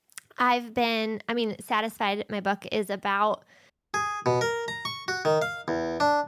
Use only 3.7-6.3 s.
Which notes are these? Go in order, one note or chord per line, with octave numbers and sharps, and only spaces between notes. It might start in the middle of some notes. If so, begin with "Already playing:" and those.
G#4
B2
A#4
A#5
C#6
F#4
D#3
F5
E2
D4